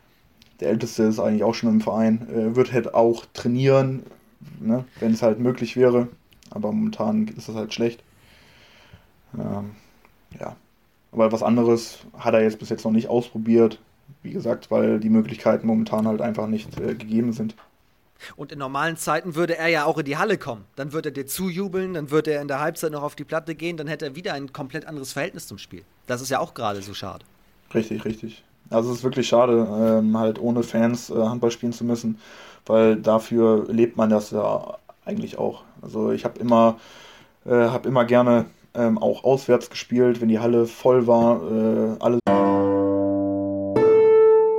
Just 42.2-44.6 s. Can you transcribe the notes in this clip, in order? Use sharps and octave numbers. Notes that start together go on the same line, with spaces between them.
G2
A4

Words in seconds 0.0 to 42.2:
der Älteste ist eigentlich auch schon im Verein, äh, wird halt auch trainieren, ne, wenn es halt möglich wäre. Aber momentan ist das halt schlecht. Ähm, ja. Aber was anderes hat er jetzt bis jetzt noch nicht ausprobiert. Wie gesagt, weil die Möglichkeiten momentan halt einfach nicht äh, gegeben sind. Und in normalen Zeiten würde er ja auch in die Halle kommen. Dann würde er dir zujubeln, dann würde er in der Halbzeit noch auf die Platte gehen, dann hätte er wieder ein komplett anderes Verhältnis zum Spiel. Das ist ja auch gerade so schade. Richtig, richtig. Also es ist wirklich schade, ähm, halt ohne Fans äh, Handball spielen zu müssen, weil dafür lebt man das ja eigentlich auch. Also ich habe immer, äh, hab immer gerne ähm, auch auswärts gespielt, wenn die Halle voll war, äh, alle